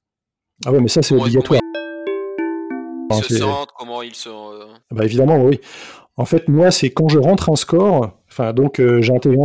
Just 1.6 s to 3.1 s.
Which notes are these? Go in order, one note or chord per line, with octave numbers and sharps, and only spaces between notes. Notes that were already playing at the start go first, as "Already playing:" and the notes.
Already playing: E4
D5
G4
E4
C4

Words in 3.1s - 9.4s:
Comment ils hein, se sentent, comment ils sont. Euh, ah bah évidemment, oui. En fait, moi, c'est quand je rentre un score, enfin, donc euh, j'ai intégré un